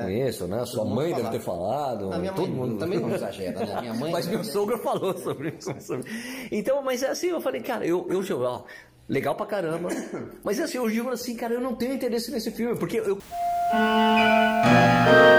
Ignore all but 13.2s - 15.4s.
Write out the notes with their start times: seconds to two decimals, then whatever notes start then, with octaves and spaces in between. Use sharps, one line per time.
13.32 F5
13.71 A3 F#6
14.17 E5 D7 D#7
14.63 A#1 B2 G#5
15.06 A3 A#3 C4 F#4 D#5 G6